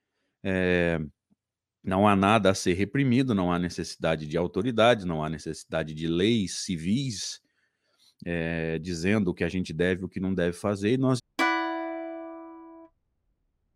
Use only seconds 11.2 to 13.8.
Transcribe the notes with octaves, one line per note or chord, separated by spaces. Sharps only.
E4 D5 F#5